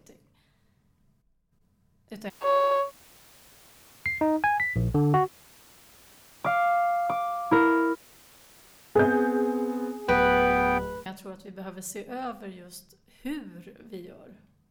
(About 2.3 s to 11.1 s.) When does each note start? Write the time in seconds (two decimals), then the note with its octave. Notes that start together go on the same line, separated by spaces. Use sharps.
2.42 C#5
4.06 C7
4.21 D#4
4.44 G#5
4.60 B6
4.76 A#1
4.94 D3
5.14 F#4
6.44 F5 D6
7.09 D6
7.51 E4 A#4
8.95 B3 C4 G#4 G6
10.09 D1 B3 B4 G5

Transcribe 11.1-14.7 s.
jag tror att vi behöver se över just hur vi gör